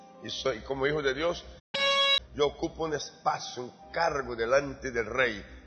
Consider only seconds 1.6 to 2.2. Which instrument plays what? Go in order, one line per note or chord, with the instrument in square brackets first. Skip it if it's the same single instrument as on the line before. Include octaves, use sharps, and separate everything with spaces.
[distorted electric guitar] C#5